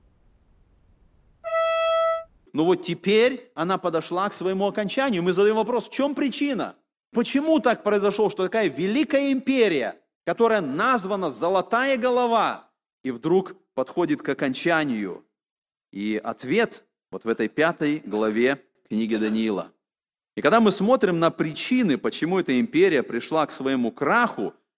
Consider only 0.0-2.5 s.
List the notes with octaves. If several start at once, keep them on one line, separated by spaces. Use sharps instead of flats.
E5